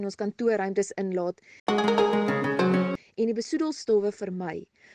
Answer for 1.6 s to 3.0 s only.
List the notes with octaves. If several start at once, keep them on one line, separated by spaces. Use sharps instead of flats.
G#3 F#4
G#4
G#3 A#4
G#4 A#4
G#3
C#3
C#3
F#3 C5
C#4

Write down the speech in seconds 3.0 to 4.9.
en die besoedelstowwe vermy.